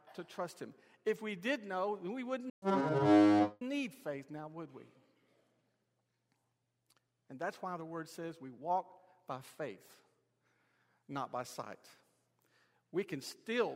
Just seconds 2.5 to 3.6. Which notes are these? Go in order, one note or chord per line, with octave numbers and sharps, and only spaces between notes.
G3
C#3
D#3
C#3
G#2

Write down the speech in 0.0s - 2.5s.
to trust Him. If we did know, we wouldn't